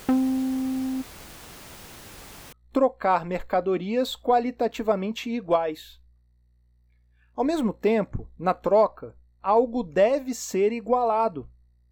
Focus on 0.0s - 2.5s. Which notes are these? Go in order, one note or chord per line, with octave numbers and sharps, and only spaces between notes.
C4